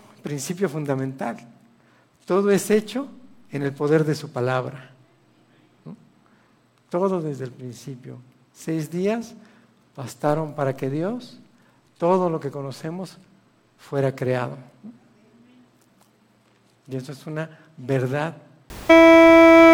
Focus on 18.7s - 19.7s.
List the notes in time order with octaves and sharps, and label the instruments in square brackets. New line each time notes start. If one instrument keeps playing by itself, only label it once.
[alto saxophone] E4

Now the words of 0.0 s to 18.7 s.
principio fundamental, todo es hecho en el poder de su palabra. Todo desde el principio. Seis días bastaron para que Dios, todo lo que conocemos, fuera creado. Y eso es una verdad